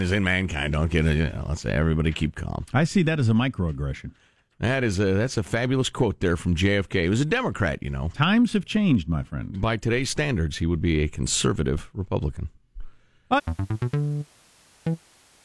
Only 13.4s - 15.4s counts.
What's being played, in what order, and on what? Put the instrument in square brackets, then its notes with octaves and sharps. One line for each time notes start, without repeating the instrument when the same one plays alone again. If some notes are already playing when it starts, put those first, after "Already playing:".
[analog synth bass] E2
G2
A2
B2
D3
E3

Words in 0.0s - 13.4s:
is in mankind. Don't get it." You know, let's say everybody keep calm. I see that as a microaggression. That is a that's a fabulous quote there from JFK. He was a Democrat, you know. Times have changed, my friend. By today's standards, he would be a conservative Republican. Oh